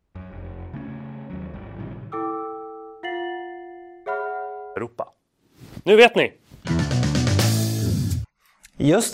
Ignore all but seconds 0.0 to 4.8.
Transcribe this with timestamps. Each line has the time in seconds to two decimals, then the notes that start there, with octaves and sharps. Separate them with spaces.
0.15 F#2
0.31 F1
0.73 C#3 A3 B3 C#4
1.30 D#2 F#3
1.54 G#1 G3
1.78 A2 C3 D#3 E3
2.12 E4 A4 G5 D6 E6
3.03 F4 F5 F#5 A6 C7 F#7
4.06 G#4 C#5 E5 F#5 B5 F6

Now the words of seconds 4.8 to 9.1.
Europa. Nu vet ni! Just